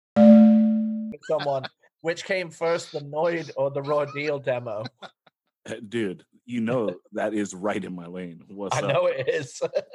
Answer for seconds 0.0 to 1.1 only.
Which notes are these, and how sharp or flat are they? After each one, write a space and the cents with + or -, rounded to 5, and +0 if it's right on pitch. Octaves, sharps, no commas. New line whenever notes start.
A3 -15 D5 +5